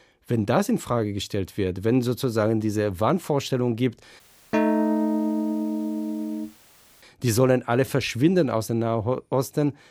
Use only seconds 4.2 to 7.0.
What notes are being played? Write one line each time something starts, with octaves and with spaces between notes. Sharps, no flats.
A3 D#4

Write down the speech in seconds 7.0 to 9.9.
die sollen alle verschwinden aus dem Nahen Osten,